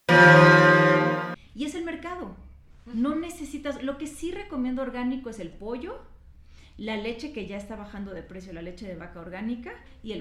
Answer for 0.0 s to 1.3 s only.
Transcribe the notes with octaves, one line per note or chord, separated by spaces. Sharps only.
D#2 F3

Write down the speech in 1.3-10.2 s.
Y es el mercado. No necesitas, lo que sí recomiendo orgánico es el pollo, la leche que ya está bajando de precio, la leche de vaca orgánica y el